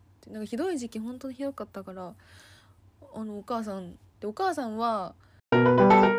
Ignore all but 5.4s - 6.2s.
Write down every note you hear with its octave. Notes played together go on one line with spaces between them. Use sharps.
B2 A#4
B4
G3 B3 B4
A4
A#4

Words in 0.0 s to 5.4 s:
ってなんかひどい時期本当にひどかったからあのお母さんでお母さんは